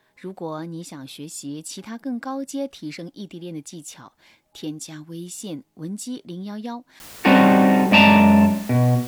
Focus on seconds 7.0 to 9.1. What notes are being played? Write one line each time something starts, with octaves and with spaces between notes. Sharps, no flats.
G3 C4 C#4 D#4 F#4 A4
F#2 G#3 D5 A5 A#5
B2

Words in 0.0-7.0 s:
如果你想学习其他更高阶提升异地恋的技巧，添加微信文姬零幺幺，